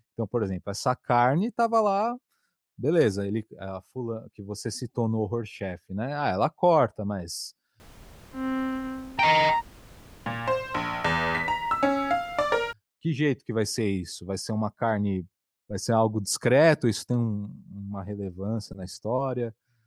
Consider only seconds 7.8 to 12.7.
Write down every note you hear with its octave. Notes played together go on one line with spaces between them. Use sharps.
C4
D#5 G5 A#5
A#2
C5
A#1
E2
B6
A#5
E6
C#4
F5
D5
A#4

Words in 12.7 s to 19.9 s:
que jeito que vai ser isso? Vai ser uma carne, vai ser algo discreto? Isso tem um, uma relevância na história?